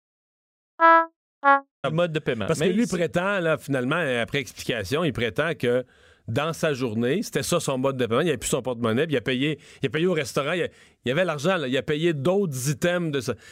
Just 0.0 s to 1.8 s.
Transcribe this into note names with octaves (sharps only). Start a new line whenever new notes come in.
E4
C#4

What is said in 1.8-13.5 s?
le mode de paiement. Parce Mais que lui c'est- prétend, là, finalement, après explication, il prétend que dans sa journée, c'était ça son mode de paiement. Il avait plus son porte-monnaie, il a payé, il a payé au restaurant. Il, a- avait l'argent, il a payé d'autres items de ça.